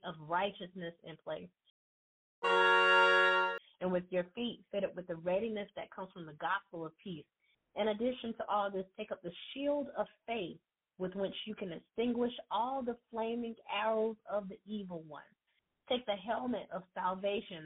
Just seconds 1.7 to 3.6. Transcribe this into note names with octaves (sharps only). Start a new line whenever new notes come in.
F#3 A#4 C#5 A#5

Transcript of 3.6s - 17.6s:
and with your feet fitted with the readiness that comes from the gospel of peace. In addition to all this, take up the shield of faith with which you can extinguish all the flaming arrows of the evil one. Take the helmet of salvation,